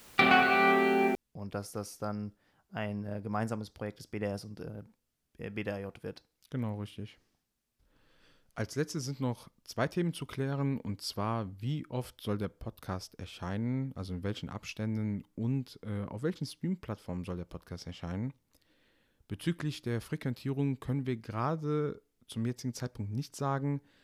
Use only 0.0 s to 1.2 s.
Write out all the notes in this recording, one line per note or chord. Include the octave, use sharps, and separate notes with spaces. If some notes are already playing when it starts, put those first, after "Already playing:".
F#3 A3 C4 G4
F#4
G4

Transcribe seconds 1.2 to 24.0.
und dass das dann ein äh, gemeinsames Projekt des BDS und äh, BDAJ wird. Genau, richtig. Als letztes sind noch zwei Themen zu klären, und zwar, wie oft soll der Podcast erscheinen, also in welchen Abständen und äh, auf welchen Stream-Plattformen soll der Podcast erscheinen. Bezüglich der Frequentierung können wir gerade zum jetzigen Zeitpunkt nicht sagen.